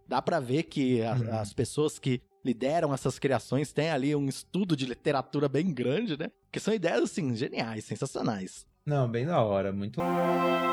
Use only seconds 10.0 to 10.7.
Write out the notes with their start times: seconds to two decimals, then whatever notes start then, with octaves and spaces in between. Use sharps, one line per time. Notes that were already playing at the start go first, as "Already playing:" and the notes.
Already playing: F3 C4
10.23 C5 E5